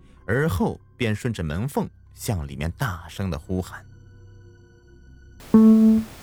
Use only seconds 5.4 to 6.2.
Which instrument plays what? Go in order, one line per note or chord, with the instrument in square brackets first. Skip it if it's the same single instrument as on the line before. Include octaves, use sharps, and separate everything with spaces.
[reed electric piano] A3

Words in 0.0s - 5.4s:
而后便顺着门缝向里面大声地呼喊。